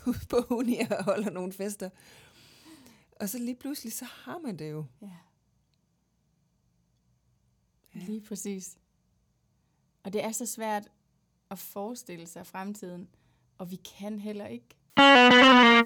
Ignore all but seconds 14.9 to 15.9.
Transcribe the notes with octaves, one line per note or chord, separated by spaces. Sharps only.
C#4
B3
B3
C4
B3
A#3